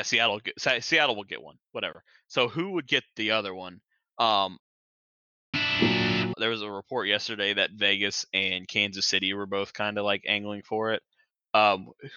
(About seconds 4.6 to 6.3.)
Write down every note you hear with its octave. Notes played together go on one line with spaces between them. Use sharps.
D4 E4
A#2 F#3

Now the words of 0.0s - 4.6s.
Seattle, Seattle will get one, whatever. So who would get the other one? Um,